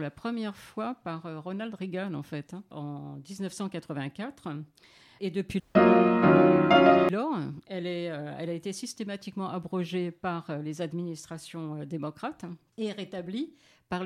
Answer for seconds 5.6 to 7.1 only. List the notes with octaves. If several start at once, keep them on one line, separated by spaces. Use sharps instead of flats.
F#3 A#3 F4 D#5
D#3 F#3 C#4 F4
F#3 C#4 F4 F5
D#5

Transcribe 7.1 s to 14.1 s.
lors, elle, est, euh, elle a été systématiquement abrogée par les administrations démocrates et rétablie par